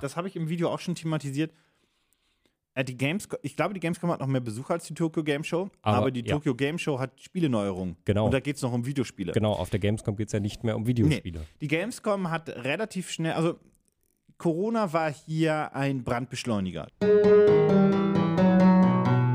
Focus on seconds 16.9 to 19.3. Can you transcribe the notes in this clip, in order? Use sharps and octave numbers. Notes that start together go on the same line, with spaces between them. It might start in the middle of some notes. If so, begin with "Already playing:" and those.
G#3
G#3
D#3
G3
E3
E3
F#3
F#3
B2
B2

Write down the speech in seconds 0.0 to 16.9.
Das habe ich im Video auch schon thematisiert. Äh, die Gamescom, ich glaube, die Gamescom hat noch mehr Besucher als die Tokyo Game Show, aber, Aber, die ja. Tokyo Game Show hat Spieleneuerungen. Genau. Und da geht es noch um Videospiele. Genau, auf der Gamescom geht es ja nicht mehr um Nee, Videospiele. die Gamescom hat relativ schnell, also Corona war hier ein Brandbeschleuniger.